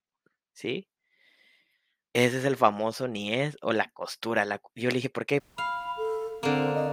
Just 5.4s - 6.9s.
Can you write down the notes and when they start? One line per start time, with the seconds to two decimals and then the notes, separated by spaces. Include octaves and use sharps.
5.58 F5 B5
5.97 A4
6.43 D3 A#3 C4
6.75 D#5